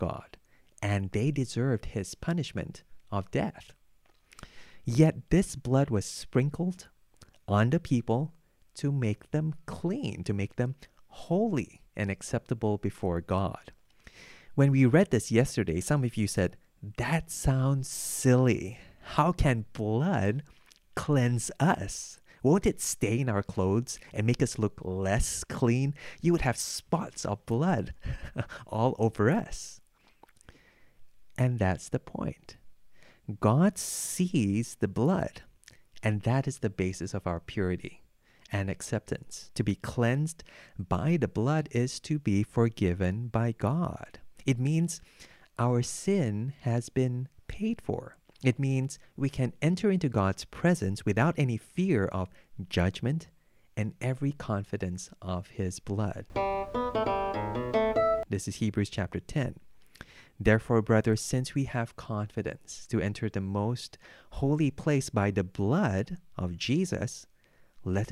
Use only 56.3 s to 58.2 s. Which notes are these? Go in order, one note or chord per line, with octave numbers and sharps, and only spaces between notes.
G3
B3
A3
G3
G#2
B2
A3
E5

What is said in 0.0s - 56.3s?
God, and they deserved his punishment of death. Yet this blood was sprinkled on the people to make them clean, to make them holy and acceptable before God. When we read this yesterday, some of you said, that sounds silly. How can blood cleanse us? Won't it stain our clothes and make us look less clean? You would have spots of blood all over us. And that's the point. God sees the blood, and that is the basis of our purity and acceptance. To be cleansed by the blood is to be forgiven by God. It means our sin has been paid for. It means we can enter into God's presence without any fear of judgment and every confidence of his blood.